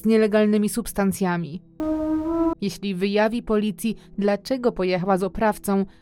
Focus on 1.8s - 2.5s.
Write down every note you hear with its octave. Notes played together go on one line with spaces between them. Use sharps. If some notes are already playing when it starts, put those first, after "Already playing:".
Already playing: D#4
E4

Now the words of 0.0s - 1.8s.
z nielegalnymi substancjami.